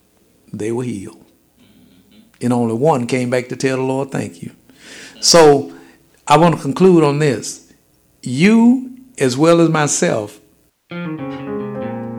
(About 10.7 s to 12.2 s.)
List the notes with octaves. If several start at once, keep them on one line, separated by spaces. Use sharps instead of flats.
F3
D#3
C#3 C4
C#3
G#3
C3
C4
A#2